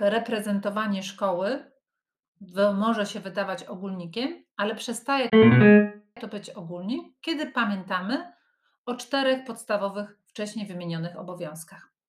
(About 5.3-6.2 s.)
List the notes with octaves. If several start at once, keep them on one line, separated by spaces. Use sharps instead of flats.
A3
A#2
B2
G#3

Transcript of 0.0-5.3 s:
reprezentowanie szkoły może się wydawać ogólnikiem, ale przestaje